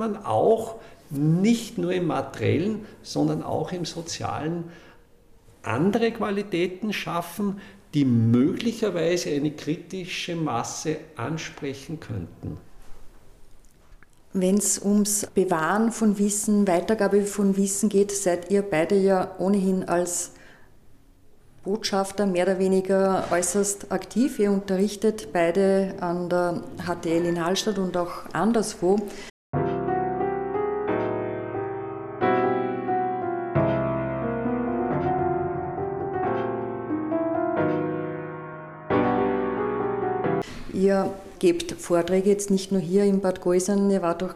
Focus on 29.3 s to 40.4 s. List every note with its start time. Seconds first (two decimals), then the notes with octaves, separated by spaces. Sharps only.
29.53 C2 C3 E3 G3 F4
29.88 F#4
30.20 G4
30.54 G#4
30.88 A2 F#3 B3 D#4
31.54 G4
32.21 B2 G3 C4 E4 F#4
32.44 G4
32.88 F#4
33.22 F4
33.55 C2 C3 F3 G#3 E4
34.22 A#3
34.45 B3
34.67 F4
34.79 F#4
34.90 F#1 F2 D3 F#3 F4
35.05 F#4
35.18 F4
35.55 F#4
35.78 G4
36.00 G4
36.13 F#4
36.23 A#2 F#3 A3 C4 G4
36.90 D#4
37.11 E4
37.34 F4
37.56 G#2 D#3 F#3 B3
38.90 B1 B2 G3 B3 D4 G4
39.04 F#4
39.18 G4
39.57 G#4
39.80 G4
40.02 F#4
40.24 C#3 E3 G3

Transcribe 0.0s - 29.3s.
man auch nicht nur im materiellen, sondern auch im sozialen andere Qualitäten schaffen, die möglicherweise eine kritische Masse ansprechen könnten. Wenn es ums Bewahren von Wissen, Weitergabe von Wissen geht, seid ihr beide ja ohnehin als Botschafter mehr oder weniger äußerst aktiv. Ihr unterrichtet beide an der HTL in Hallstatt und auch anderswo.